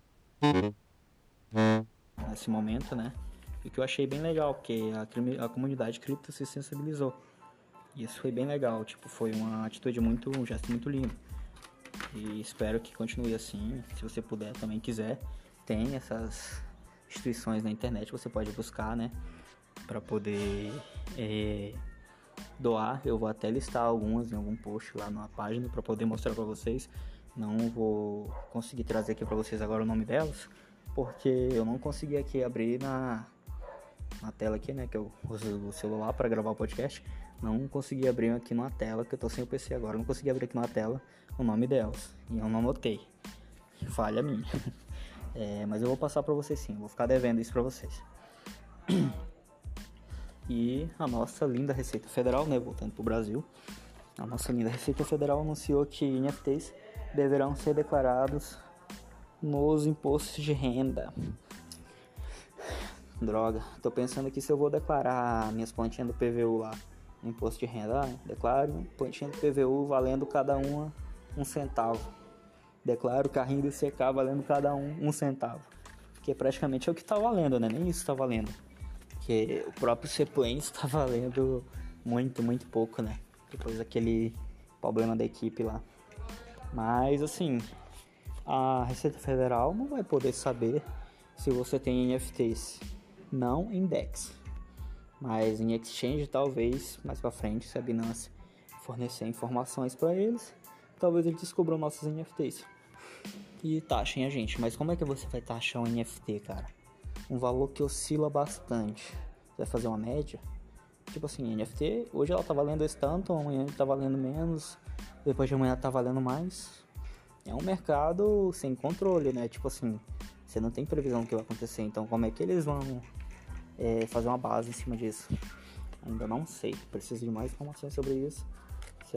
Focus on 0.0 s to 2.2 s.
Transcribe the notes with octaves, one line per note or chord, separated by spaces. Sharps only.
D3
F#2
G#2
A2